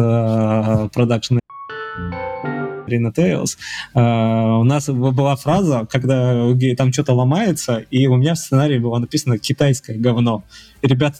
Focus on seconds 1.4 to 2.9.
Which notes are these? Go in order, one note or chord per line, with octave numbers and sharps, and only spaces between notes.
C#6
A4 E6 F#6 A6
A#1 F2
B4 C5 G5 A5 C#7
D3 B3 G4 F5 F6 A#6
G4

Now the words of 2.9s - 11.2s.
Arena Tales. Uh, у нас была фраза, когда там что-то ломается, и у меня в сценарии было написано «китайское говно» ребята